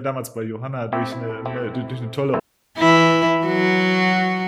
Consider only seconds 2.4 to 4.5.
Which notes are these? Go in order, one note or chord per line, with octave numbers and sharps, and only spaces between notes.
E3 E4
F#3 F#4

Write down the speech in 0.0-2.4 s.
damals bei Johanna, durch eine, eine, durch eine tolle